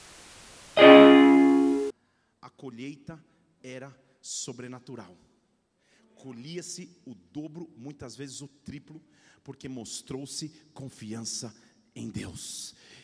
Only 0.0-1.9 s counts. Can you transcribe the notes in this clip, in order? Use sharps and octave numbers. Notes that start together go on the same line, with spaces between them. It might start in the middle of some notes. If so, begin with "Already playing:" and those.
C#4 F4 G#4 D#5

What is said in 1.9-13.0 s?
a colheita era sobrenatural. Colhia-se o dobro, muitas vezes o triplo, porque mostrou-se confiança em Deus.